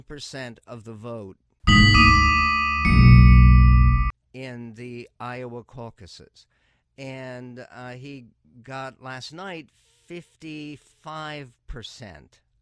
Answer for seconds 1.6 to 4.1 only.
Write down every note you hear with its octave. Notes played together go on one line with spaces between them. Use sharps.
G#2 A#3 D#6 B6 F#7
D2 D6 D#6 D#7
F#1 B1 C#7